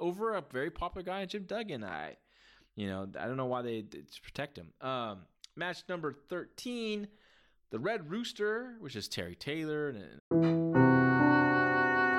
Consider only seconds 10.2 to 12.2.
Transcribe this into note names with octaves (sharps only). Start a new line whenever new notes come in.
E3
C3 F#4
D4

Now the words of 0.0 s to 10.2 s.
over a very popular guy, Jim Duggan. I, you know, I don't know why they protect him. Um, match number 13, the Red Rooster, which is Terry Taylor and